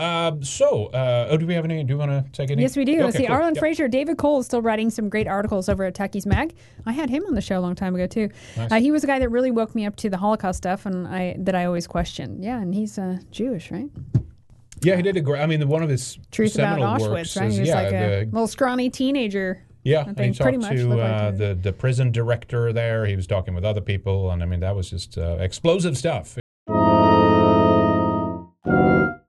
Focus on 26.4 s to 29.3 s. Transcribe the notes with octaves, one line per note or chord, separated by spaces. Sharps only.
F2 G#2 A3 E4 D#5 A#5
F#1 D#2 F#3 B3 F5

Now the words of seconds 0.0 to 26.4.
Uh, so, uh, oh, do we have any? Do you want to take any? Yes, we do. Let's Okay, see. cool. Arlen Yep. Fraser, David Cole is still writing some great articles over at Taki's Mag. I had him on the show a long time ago too. Nice. Uh, he was a guy that really woke me up to the Holocaust stuff, and I that I always question. Yeah, and he's uh, Jewish, right? Yeah, he did a great. I mean, one of his Truth about seminal Auschwitz, works right? is he was yeah, like a the, little scrawny teenager. Yeah. I and he talked to uh, the the prison director there. He was talking with other people, and I mean that was just uh, explosive stuff.